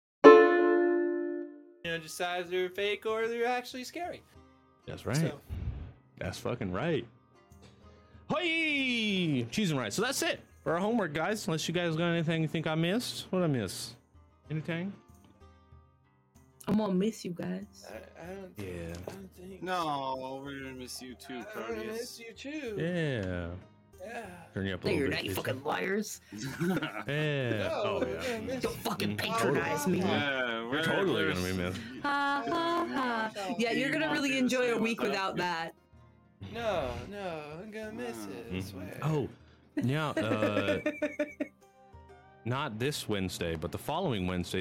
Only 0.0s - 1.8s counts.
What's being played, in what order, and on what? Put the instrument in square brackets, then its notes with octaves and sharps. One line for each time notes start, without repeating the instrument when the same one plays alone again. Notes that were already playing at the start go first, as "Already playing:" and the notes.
[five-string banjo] D4 F4 A4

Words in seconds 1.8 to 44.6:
know decide if they're fake or they're actually scary. That's right. So That's fucking right. Hoi! Cheese and rice. So that's it for our homework, guys. Unless you guys got anything you think I missed. What did I miss? Anything? I'm gonna miss you guys. I, I don't. Yeah. I don't think. No, we're gonna miss you too, I'm gonna miss you too. Yeah. Yeah. Turn you up a No, little you're bit. not, you fucking liars. Yeah. No, oh, yeah. gonna miss Don't fucking patronize me. yeah, we're Totally we're- gonna be missed. Ha ha ha. Yeah, you're gonna really enjoy a week without that. No, no, I'm gonna miss it. I Mhm. swear. Oh, yeah. Uh, not this Wednesday, but the following Wednesday